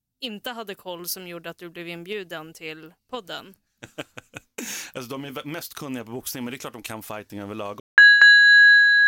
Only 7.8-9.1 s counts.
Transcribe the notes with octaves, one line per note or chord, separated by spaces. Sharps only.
G#6
G#6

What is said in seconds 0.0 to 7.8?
inte hade koll som gjorde att du blev inbjuden till podden? Alltså, de är mest kunniga på boxning, men det är klart de kan fighting överlag